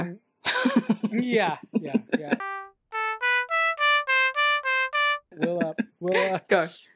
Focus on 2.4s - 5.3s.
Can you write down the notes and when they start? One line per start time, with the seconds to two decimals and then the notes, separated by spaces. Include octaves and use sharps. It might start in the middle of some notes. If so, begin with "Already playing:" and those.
Already playing: G4
2.93 A4
3.21 B4
3.50 E5
3.79 D5
4.08 C5
4.36 D5
4.65 C5
4.93 D5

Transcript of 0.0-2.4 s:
Um, yeah, yeah, yeah.